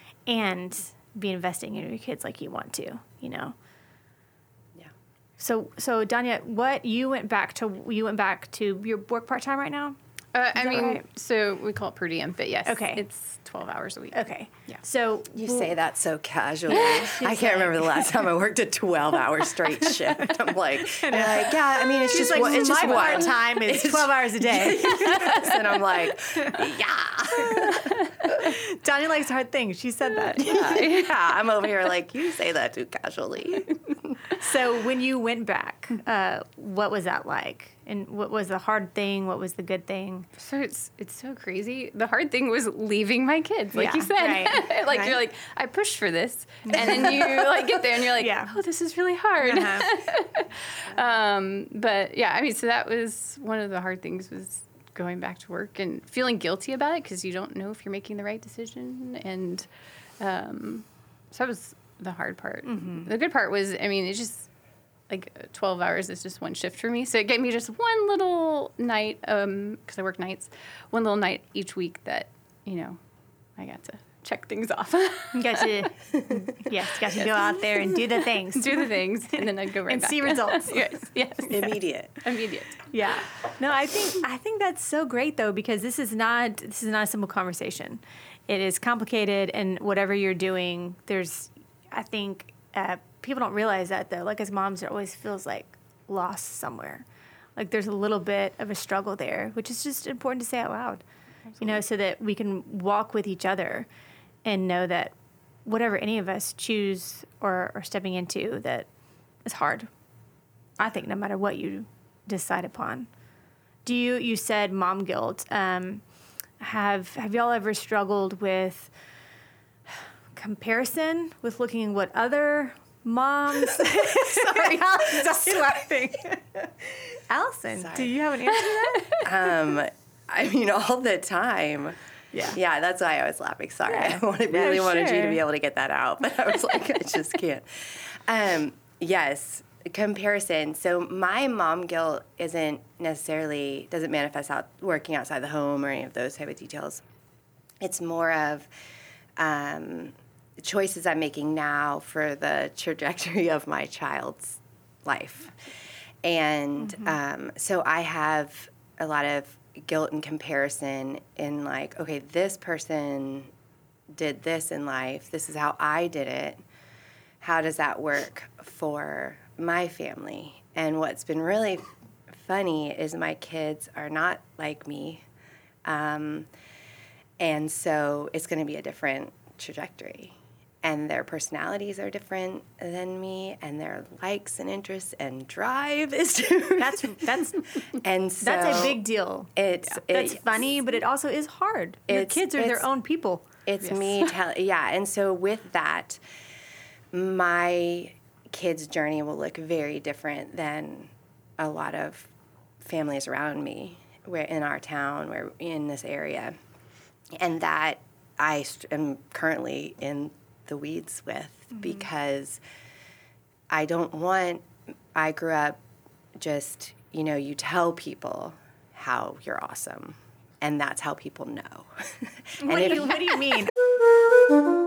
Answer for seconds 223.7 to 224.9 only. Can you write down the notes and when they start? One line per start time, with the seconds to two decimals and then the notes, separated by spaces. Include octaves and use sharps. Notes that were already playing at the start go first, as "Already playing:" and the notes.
223.76 B4
223.98 A#4
224.30 B4
224.49 D4
224.65 F4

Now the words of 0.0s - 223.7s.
and be investing in your kids like you want to, you know. Yeah. So so Danya, what you went back to you went back to your work part time right now? Uh, I mean, right? so we call it per diem, but yes, Okay. it's twelve hours a week. Okay. Yeah. So You say that so casually. I can't remember the last time I worked a 12 hour straight shift. I'm like, you're like, yeah, I mean, it's She's just like, one, it's just my one. part time is 12 hours a day. and I'm like, yeah. Johnny likes hard things. She said that. yeah. I'm over here like, you say that too casually. So when you went back, uh, what was that like? And what was the hard thing? What was the good thing? So it's it's so crazy. The hard thing was leaving my kids, like Yeah, you said. right, like right. you're like, I pushed for this, and then you like get there and you're like, Yeah. oh, this is really hard. Uh-huh. Um, but yeah, I mean, so that was one of the hard things was going back to work and feeling guilty about it because you don't know if you're making the right decision, and um, so that was the hard part. Mm-hmm. The good part was, I mean, it just like 12 hours is just one shift for me. So it gave me just one little night, because I work nights, one little night each week that, you know, I got to check things off, You got to, yes, got to go out there and do the things. do the things, and then I'd go right And back. see results. yes, yes. Immediate. Immediate. Yeah. No, I think I think that's so great though because this is not this is not a simple conversation. It is complicated, and whatever you're doing, there's I think uh, people don't realize that though. Like as moms, it always feels like lost somewhere. Like there's a little bit of a struggle there, which is just important to say out loud. You know, so that we can walk with each other and know that whatever any of us choose or are stepping into, that is hard. I think no matter what you decide upon. Do you you said mom guilt? Um, have have y'all ever struggled with comparison with looking at what other moms? Sorry, Allison's laughing. Allison, Sorry. do you have an answer to that? Um, I mean, all the time. Yeah. Yeah, that's why I was laughing. Sorry. Yeah. I wanted, No, really wanted you to be able to get that out, but I was like, I just can't. Um, yes, comparison. So my mom guilt isn't necessarily, doesn't manifest out working outside the home or any of those type of details. It's more of um, choices I'm making now for the trajectory of my child's life. And um, so I have a lot of guilt and comparison in like, okay, this person did this in life. This is how I did it. How does that work for my family? And what's been really funny is my kids are not like me. Um, and so it's going to be a different trajectory. And their personalities are different than me, and their likes and interests and drive is different. That's that's and so that's a big deal. It's That's it's- funny, but it also is hard. Your kids are their own people. It's me telling, yeah, and so with that, my kids' journey will look very different than a lot of families around me, where in our town, where in this area, and that I am currently in the weeds with mm-hmm. because I don't want. I grew up just you know you tell people how you're awesome. And that's how people know. And What do, you, what do you mean?